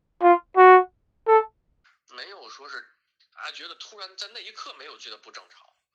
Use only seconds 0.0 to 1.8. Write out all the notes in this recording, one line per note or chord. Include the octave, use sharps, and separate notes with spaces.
F4
F#4
A4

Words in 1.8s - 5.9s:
没有说是啊觉得突然在那一刻没有觉得不正常，